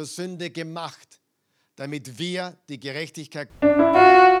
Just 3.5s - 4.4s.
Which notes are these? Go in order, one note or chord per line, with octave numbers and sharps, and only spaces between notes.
D4
E4
F4 F#4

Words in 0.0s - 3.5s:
Sünde gemacht, damit wir die Gerechtigkeit